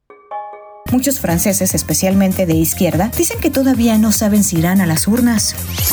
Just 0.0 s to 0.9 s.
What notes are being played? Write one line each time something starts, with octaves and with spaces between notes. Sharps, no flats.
G#4
D#5 G#5 C#6
G#4